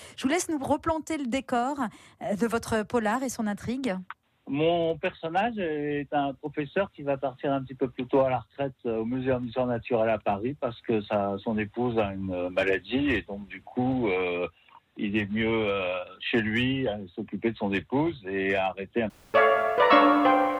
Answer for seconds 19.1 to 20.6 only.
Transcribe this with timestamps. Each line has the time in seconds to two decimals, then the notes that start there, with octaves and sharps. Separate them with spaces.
19.34 A4 C#5 D5 E5 F5
19.78 B4 D5 A#5
19.90 D4 C#5 D5 F5 C#6 E6
20.25 C5 G5